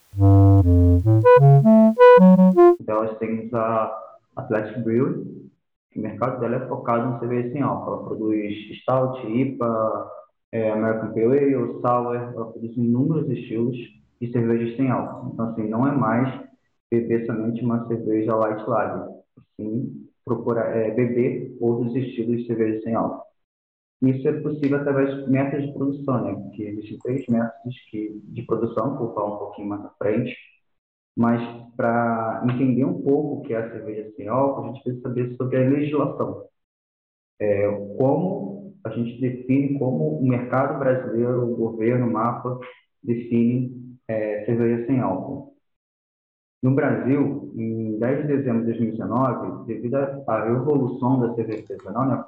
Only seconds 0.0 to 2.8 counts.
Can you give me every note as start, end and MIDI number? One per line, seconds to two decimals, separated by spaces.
0.15 0.61 43
0.62 0.97 41
1.04 1.19 45
1.25 1.39 71
1.39 1.58 49
1.64 1.89 57
1.99 2.15 71
2.19 2.36 54
2.37 2.49 54
2.56 2.69 65